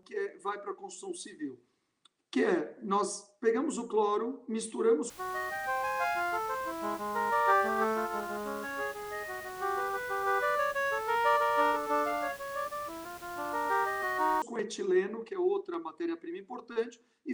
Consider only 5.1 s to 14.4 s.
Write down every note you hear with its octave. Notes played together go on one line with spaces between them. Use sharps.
F#4
D#5
G5
C5
G#5
F5
F4
A4
C5
E4
G#3
G#3
A#4
D5
G4
A3
A4
F4
G#3
G#3
C#4
C#5
G#4
G#4
D#5
F#4
F#4
G4
B4
B4
G4
B4
D5
C#5
C#5
A4
A#4
D5
A#4
D4
A4
D4
F5
C#5
C#5
D5
D5
E4
F4
F4
D4
A#4
G4
D#5
F#4
D#4